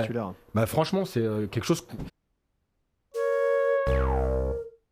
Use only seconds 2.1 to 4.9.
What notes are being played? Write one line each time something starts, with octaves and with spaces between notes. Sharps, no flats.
A#4 C#5
C2 A#4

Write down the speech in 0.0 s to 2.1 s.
titulaires. bah franchement c'est quelque chose.